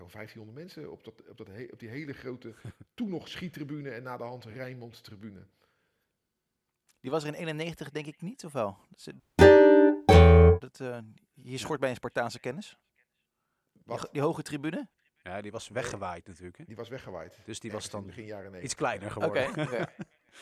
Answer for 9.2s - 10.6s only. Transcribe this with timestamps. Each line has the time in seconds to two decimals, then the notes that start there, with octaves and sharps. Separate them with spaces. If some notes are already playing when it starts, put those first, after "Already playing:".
9.39 D4 D#4 G4 D5
10.09 E2 G2 A4 C#5 G5